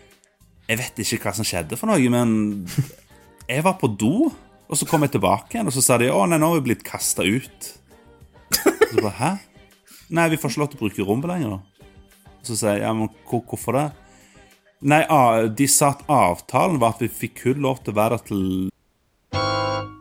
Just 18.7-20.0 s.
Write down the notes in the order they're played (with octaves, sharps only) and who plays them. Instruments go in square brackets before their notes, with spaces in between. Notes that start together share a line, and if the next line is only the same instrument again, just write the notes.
[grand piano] G#1 [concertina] C4 E4 B4 [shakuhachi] C5 [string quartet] C#6 F6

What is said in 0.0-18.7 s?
jeg vet ikke hva som skjedde for noe, men jeg var på do, og så kom jeg tilbake igjen, og så sa de å nei, nå har vi blitt kasta ut. Og så bare, hæ? Nei, vi får ikke lov til å bruke rommet lenger. Og så sier jeg, ja, men hvorfor det? Nei, de sa at avtalen var at vi fikk kun lov til å være der til